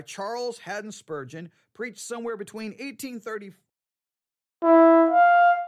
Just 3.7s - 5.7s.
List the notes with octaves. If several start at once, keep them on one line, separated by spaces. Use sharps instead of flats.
E4
F5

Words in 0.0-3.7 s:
Charles Haddon Spurgeon, preached somewhere between 1830,